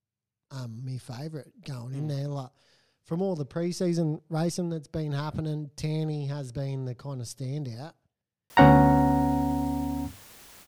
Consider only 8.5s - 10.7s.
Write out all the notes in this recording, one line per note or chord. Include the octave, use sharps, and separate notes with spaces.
D2 B3 C#4 F#5 A#5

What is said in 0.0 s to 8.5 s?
um my favourite going in there. Like from all the preseason racing that's been happening, Tanti has been the kind of standout.